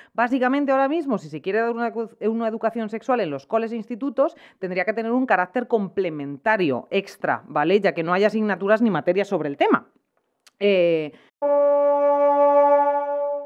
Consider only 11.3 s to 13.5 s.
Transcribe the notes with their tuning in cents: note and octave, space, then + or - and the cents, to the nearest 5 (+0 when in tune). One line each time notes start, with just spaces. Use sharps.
D4 -45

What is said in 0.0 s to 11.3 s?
Básicamente ahora mismo, si se quiere dar una, educación sexual en los coles e institutos, tendría que tener un carácter complementario, extra, ¿vale? Ya que no haya asignaturas ni materias sobre el tema. Eh,